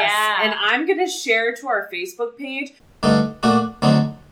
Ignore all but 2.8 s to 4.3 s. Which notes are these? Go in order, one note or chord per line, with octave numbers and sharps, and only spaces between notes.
G2 D3 A3 D#4
A#2 A3 D4 F#4
D2 D3 F#3 C4 D#4